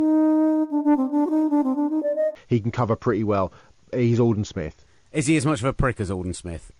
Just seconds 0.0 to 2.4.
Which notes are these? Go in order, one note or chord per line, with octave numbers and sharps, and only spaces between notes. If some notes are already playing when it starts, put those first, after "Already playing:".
Already playing: D#4
D4
D4
C4
D4
F#4
D#4
D4
C4
D4
D#4
D5
D#5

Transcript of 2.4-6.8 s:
He can cover pretty well. He's Aldon Smith. Is he as much of a prick as Aldon Smith?